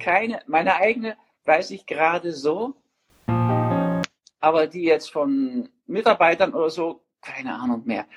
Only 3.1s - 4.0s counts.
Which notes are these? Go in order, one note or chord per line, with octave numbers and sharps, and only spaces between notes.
A#2 F3
D#4 G4
F3 C#4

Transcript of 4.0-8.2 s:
aber die jetzt von Mitarbeitern oder so, keine Ahnung mehr.